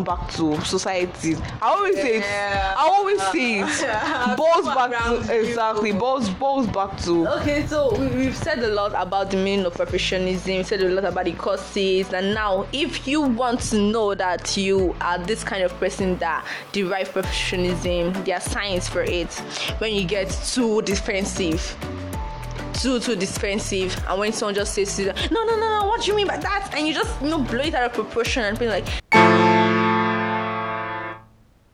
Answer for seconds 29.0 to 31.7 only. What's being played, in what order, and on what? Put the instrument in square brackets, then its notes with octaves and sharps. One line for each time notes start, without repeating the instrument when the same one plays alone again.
[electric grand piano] A2 F3 A3 A5 C#7